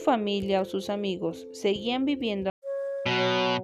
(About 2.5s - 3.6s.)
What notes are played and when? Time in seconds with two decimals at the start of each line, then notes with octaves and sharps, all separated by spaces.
2.64 C#5
3.06 B2 F#3